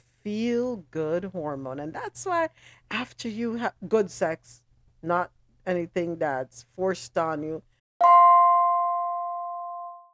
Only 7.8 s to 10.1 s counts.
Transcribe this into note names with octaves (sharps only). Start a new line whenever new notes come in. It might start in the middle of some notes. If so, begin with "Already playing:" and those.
F5 C6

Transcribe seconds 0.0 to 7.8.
feel good hormone. And that's why after you have good sex not anything that's forced on you,